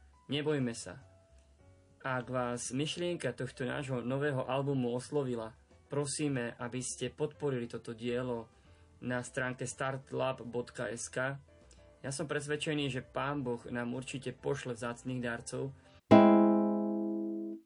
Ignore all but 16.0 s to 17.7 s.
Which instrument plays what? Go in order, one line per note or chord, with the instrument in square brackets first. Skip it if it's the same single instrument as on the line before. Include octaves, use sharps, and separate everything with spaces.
[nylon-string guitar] G#3 C4 E4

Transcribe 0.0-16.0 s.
Nebojme sa, ak vás myšlienka tohto nášho nového albumu oslovila, prosíme, aby ste podporili toto dielo na stránke startlab.sk. Ja som presvedčený, že Pán Boh nám určite pošle vzácných darcov,